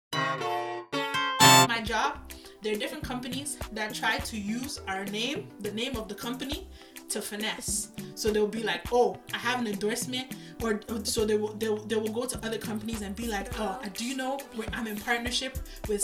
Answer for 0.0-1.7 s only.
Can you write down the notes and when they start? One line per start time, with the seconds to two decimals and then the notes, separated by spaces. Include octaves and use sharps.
0.13 C3 D#3 B5
0.38 A#2 A4
0.93 C#4 A4
1.14 C5
1.40 C3 D#3 F3 G3 C4 C#4 A5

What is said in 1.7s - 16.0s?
my job, there are different companies that try to use our name, the name of the company, to finesse. So they'll be like, oh, I have an endorsement, or, so they will they, will- they will go to other companies and be like, oh, uh, do you know where I'm in partnership with